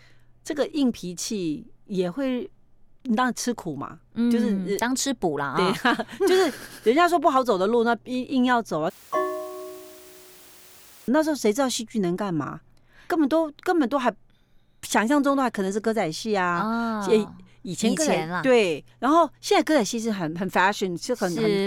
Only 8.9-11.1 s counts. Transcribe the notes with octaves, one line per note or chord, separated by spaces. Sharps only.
D#4 F#4 D#5 F#5 C6 C#6